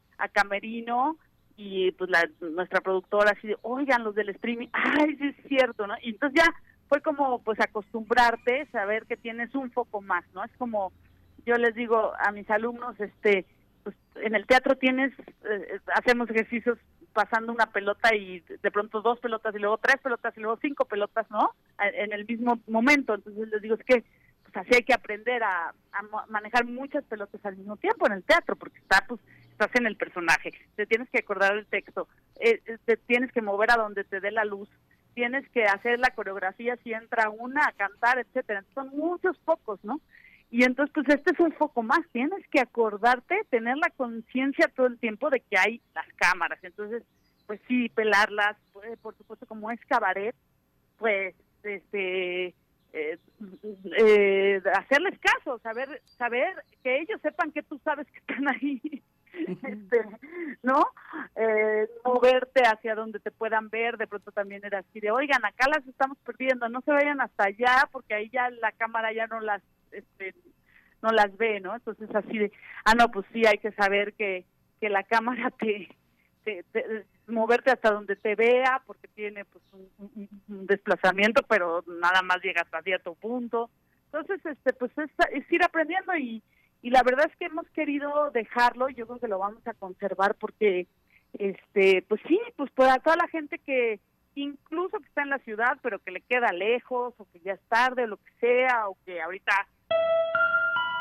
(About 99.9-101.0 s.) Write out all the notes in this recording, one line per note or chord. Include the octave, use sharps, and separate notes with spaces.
E5
F6
B5